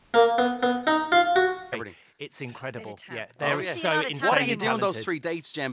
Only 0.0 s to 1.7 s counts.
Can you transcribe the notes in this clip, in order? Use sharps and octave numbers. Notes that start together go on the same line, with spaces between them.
A#3
B3
B3
D#4
F4
F#4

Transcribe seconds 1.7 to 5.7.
everything. It's incredible. tap. Yeah, Oh, they're yeah. So lot of insanely tap. What are you doing those three dates, Jen?